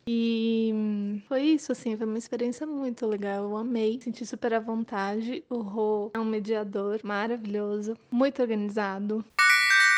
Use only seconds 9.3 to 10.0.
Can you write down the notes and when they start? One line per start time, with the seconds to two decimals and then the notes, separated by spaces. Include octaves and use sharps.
9.39 D6 F#6 A#6 C#7
9.50 B6 D7
9.70 G6
9.80 A#6